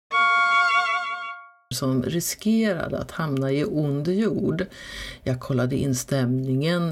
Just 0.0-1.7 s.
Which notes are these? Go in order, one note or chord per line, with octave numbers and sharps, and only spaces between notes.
F5 C#6